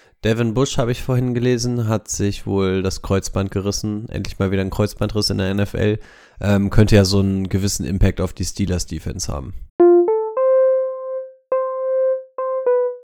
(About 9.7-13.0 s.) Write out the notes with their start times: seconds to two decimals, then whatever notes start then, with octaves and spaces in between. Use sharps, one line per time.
9.80 F4
10.08 A4
10.37 C5
11.52 C5
12.38 C5
12.66 B4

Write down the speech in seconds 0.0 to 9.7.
Devin Bush, habe ich vorhin gelesen, hat sich wohl das Kreuzband gerissen. Endlich mal wieder ein Kreuzbandriss in der NFL. Ähm, könnte ja so einen gewissen Impact auf die Steelers-Defense haben.